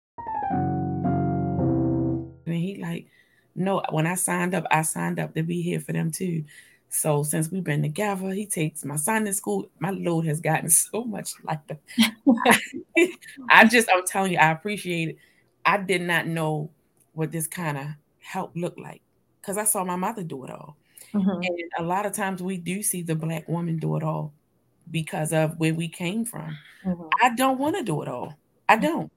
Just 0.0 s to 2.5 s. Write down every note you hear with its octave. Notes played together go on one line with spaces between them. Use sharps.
A#5
A5
G#5
G5
F#2 C#3 E3 F#5
F#2 C#3 E3 F5
E2 C3 E3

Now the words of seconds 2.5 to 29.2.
And he like, no, when I signed up, I signed up to be here for them too. So since we've been together, he takes my son to school. My load has gotten so much lighter. I just, I'm telling you, I appreciate it. I did not know what this kind of help looked like because I saw my mother do it all. Mm-hmm. And a lot of times we do see the black woman do it all because of where we came from. Mm-hmm. I don't want to do it all. I don't.